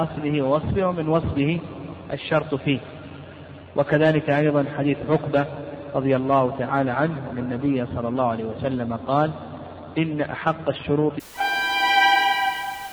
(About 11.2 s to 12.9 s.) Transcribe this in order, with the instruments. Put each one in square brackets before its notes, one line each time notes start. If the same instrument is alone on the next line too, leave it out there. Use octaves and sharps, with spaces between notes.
[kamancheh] G5 B5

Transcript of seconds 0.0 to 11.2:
أصله ووصفه ومن وصفه الشرط فيه. وكذلك أيضا حديث عقبة رضي الله تعالى عنه أن النبي صلى الله عليه وسلم قال إن أحق الشروط